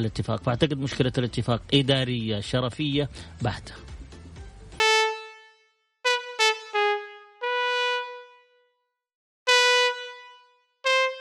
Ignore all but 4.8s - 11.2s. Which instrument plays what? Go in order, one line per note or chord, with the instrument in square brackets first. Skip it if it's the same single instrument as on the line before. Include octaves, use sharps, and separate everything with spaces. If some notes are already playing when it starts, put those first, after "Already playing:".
Already playing: [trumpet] A4
B4
A4
G#4
B4
B4
C5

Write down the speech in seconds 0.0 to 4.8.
الاتفاق. فأعتقد مشكلة الاتفاق إدارية شرفية بحتة.